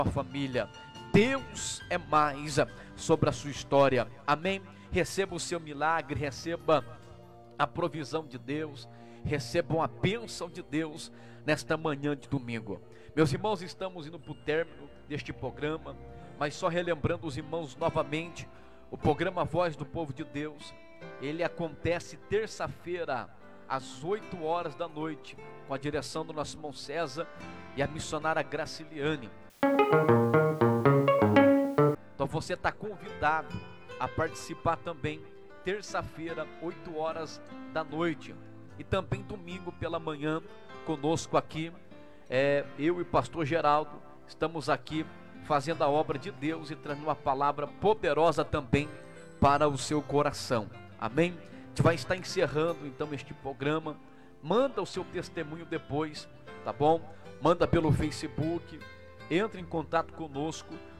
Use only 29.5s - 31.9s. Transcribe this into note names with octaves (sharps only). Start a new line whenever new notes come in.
C#4
G#4
D#3
A#2
D#3
A#2
C#3
C#5
G#2
C#4
D3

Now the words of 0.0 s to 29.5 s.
família. Deus é mais sobre a sua história. Amém. Receba o seu milagre, receba a provisão de Deus, recebam a bênção de Deus nesta manhã de domingo. Meus irmãos, estamos indo para o término deste programa, mas só relembrando os irmãos novamente, o programa Voz do Povo de Deus, ele acontece terça-feira, às 8 horas da noite, com a direção do nosso irmão César e a missionária Graciliane.